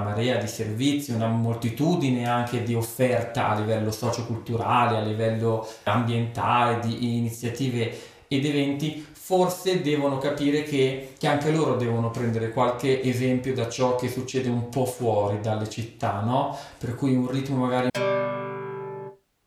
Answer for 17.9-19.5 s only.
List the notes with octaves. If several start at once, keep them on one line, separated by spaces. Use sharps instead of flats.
B2 D3 G3